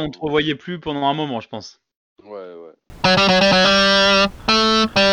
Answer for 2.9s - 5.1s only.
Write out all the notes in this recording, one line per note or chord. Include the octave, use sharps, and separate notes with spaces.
F#3
G3
F#3
G3
F#3
G3
A3
G3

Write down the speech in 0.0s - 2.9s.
on te revoyait plus pendant un moment, je pense. Ouais, ouais